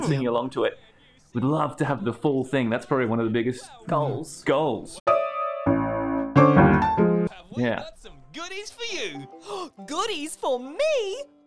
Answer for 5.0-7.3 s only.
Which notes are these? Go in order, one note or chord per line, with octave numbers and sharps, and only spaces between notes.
C#5 D5 E5 D#6
A1
D3 C#4 C5 C#6 D6
G1 D#2 G3
A5
F3 G#3